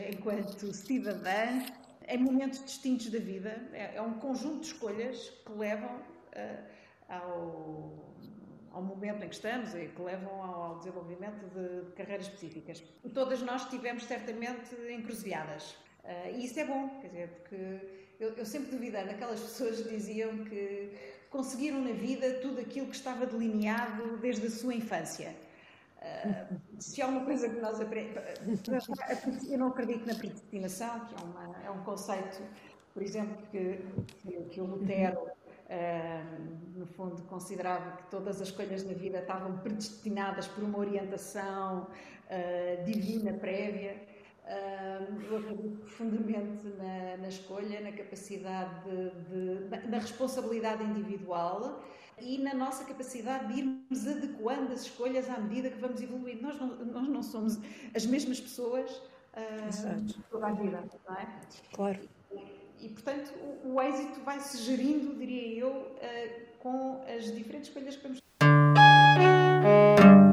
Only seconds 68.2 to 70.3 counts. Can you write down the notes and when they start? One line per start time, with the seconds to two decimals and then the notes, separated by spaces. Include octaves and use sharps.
68.41 D3
68.76 G#5
69.20 F#4
69.62 G#3
69.97 G2 G3